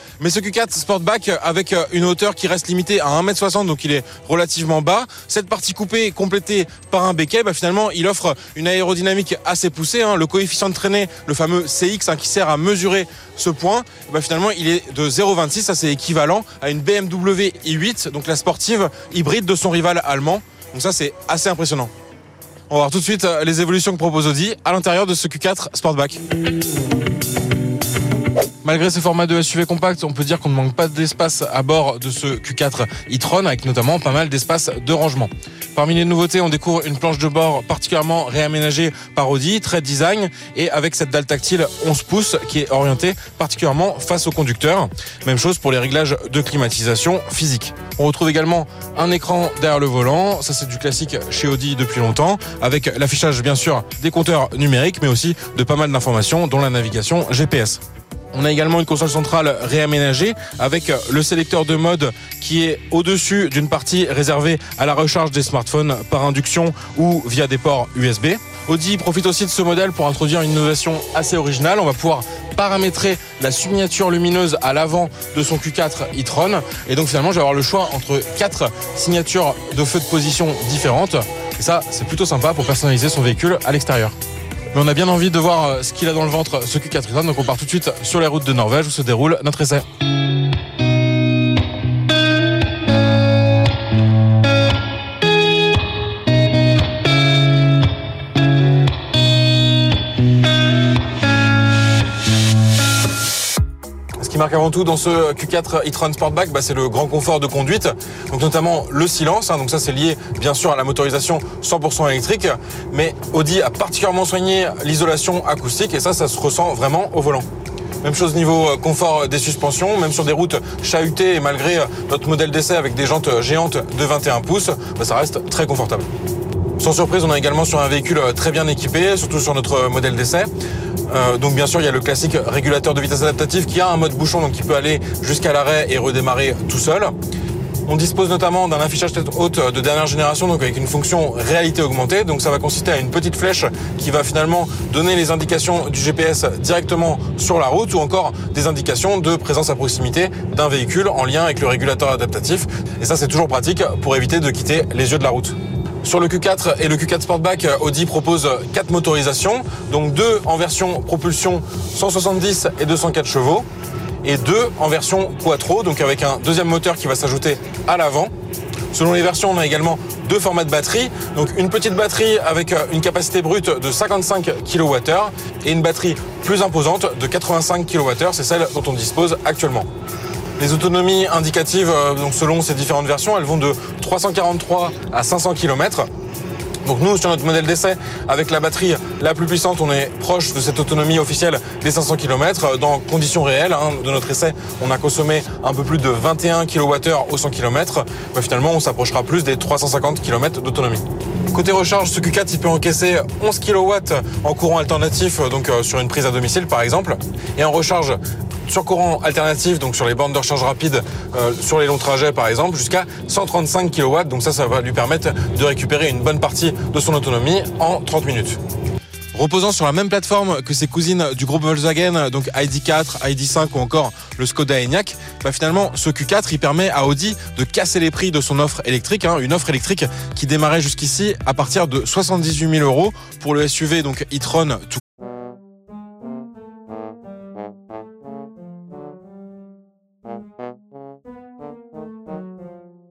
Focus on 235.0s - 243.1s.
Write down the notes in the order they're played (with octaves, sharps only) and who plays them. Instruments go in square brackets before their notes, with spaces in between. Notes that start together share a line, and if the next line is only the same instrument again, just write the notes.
[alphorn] B2 [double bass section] G3
[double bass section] G#3
[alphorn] C3 [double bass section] A#3
[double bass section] A3
[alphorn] A2 [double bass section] A#3
[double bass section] G3
[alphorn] G#2
[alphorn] A2 [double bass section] A3
[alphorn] C#3 [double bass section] A3
[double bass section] F3
[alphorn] D3 [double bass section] F#3
[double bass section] G3
[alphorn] A#2 [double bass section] G#3
[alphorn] B2
C#3
[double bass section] B3
[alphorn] D3 [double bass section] A#3
[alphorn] D#3 [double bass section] A3
[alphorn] D#3 [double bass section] F#3
[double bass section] F3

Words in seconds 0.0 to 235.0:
Mais ce Q4 Sportback, avec une hauteur qui reste limitée à 1m60, donc il est relativement bas, cette partie coupée complétée par un béquet, bah, finalement il offre une aérodynamique assez poussée. Hein. Le coefficient de traînée, le fameux CX, hein, qui sert à mesurer ce point, bah, finalement il est de 0,26, ça c'est équivalent à une BMW i8, donc la sportive hybride de son rival allemand. Donc ça c'est assez impressionnant. On va voir tout de suite euh, les évolutions que propose Audi à l'intérieur de ce Q4 Sportback. Malgré ce format de SUV compact, on peut dire qu'on ne manque pas d'espace à bord de ce Q4 e-tron avec notamment pas mal d'espace de rangement. Parmi les nouveautés, on découvre une planche de bord particulièrement réaménagée par Audi, très design, et avec cette dalle tactile 11 pouces qui est orientée particulièrement face au conducteur. Même chose pour les réglages de climatisation physique. On retrouve également un écran derrière le volant, ça c'est du classique chez Audi depuis longtemps, avec l'affichage bien sûr des compteurs numériques, mais aussi de pas mal d'informations, dont la navigation GPS. On a également une console centrale réaménagée avec le sélecteur de mode qui est au-dessus d'une partie réservée à la recharge des smartphones par induction ou via des ports USB. Audi profite aussi de ce modèle pour introduire une innovation assez originale. On va pouvoir paramétrer la signature lumineuse à l'avant de son Q4 e-tron. Et donc finalement, je vais avoir le choix entre quatre signatures de feu de position différentes. Et ça, c'est plutôt sympa pour personnaliser son véhicule à l'extérieur. Mais on a bien envie de voir euh, ce qu'il a dans le ventre, ce Q4 Donc on part tout de suite sur les routes de Norvège où se déroule notre essai. Avant tout dans ce Q4 e-tron Sportback, bah, c'est le grand confort de conduite, donc notamment le silence. Hein, donc ça, c'est lié bien sûr à la motorisation 100% électrique, mais Audi a particulièrement soigné l'isolation acoustique et ça, ça se ressent vraiment au volant. Même chose niveau euh, confort des suspensions, même sur des routes chahutées et malgré euh, notre modèle d'essai avec des jantes géantes de 21 pouces, bah, ça reste très confortable. Sans surprise, on est également sur un véhicule euh, très bien équipé, surtout sur notre modèle d'essai. Euh, donc bien sûr, il y a le classique régulateur de vitesse adaptatif qui a un mode bouchon, donc qui peut aller jusqu'à l'arrêt et redémarrer tout seul. On dispose notamment d'un affichage tête haute de dernière génération, donc avec une fonction réalité augmentée. Donc ça va consister à une petite flèche qui va finalement donner les indications du GPS directement sur la route ou encore des indications de présence à proximité d'un véhicule en lien avec le régulateur adaptatif. Et ça c'est toujours pratique pour éviter de quitter les yeux de la route. Sur le Q4 et le Q4 Sportback, Audi propose quatre motorisations, donc deux en version propulsion 170 et 204 chevaux, et deux en version quattro, donc avec un deuxième moteur qui va s'ajouter à l'avant. Selon les versions, on a également deux formats de batterie. Donc une petite batterie avec une capacité brute de 55 kWh et une batterie plus imposante de 85 kWh. C'est celle dont on dispose actuellement. Les autonomies indicatives, euh, donc selon ces différentes versions, elles vont de 343 à 500 km. Donc nous, sur notre modèle d'essai, avec la batterie la plus puissante, on est proche de cette autonomie officielle des 500 km. Dans conditions réelles hein, de notre essai, on a consommé un peu plus de 21 kWh au 100 km. finalement, on s'approchera plus des 350 km d'autonomie. Côté recharge, ce Q4 il peut encaisser 11 kW en courant alternatif, donc euh, sur une prise à domicile par exemple, et en recharge sur courant alternatif, donc sur les bornes de recharge rapide, euh, sur les longs trajets par exemple, jusqu'à 135 kW. Donc ça, ça va lui permettre de récupérer une bonne partie de son autonomie en 30 minutes. Reposant sur la même plateforme que ses cousines du groupe Volkswagen, donc ID4, ID5 ou encore le Skoda Enyaq, bah finalement ce Q4 il permet à Audi de casser les prix de son offre électrique, hein, une offre électrique qui démarrait jusqu'ici à partir de 78 000 euros pour le SUV donc e-tron tout